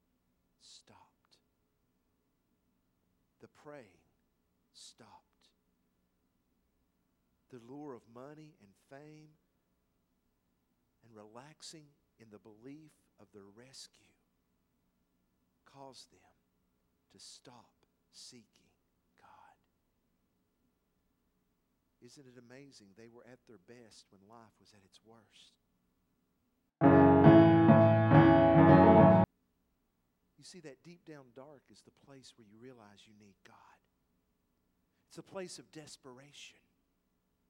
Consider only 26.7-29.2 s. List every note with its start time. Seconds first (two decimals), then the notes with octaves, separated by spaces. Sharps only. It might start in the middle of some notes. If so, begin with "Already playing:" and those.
26.81 F#2 C#3 E3
27.24 A2 E3
27.68 A2 E3
28.11 E2 E3 C#4
28.55 F#2 E3
28.69 F#3
28.83 A3
28.97 A2 E3 F#3